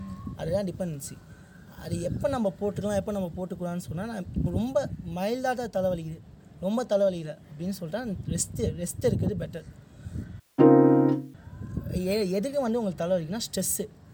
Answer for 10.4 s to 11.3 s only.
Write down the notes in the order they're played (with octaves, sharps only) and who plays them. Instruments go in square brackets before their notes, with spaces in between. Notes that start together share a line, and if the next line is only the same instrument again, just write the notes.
[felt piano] C#3 C4 D#4 F4 A#4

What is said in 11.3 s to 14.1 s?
எ எதுக்கு வந்து உங்களுக்கு தலைவலிக்குன்னா stress